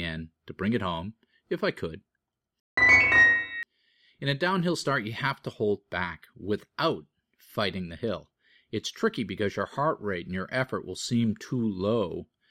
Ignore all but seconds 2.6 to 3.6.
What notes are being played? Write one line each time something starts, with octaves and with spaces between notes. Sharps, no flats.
B6
C#7
E7
A#6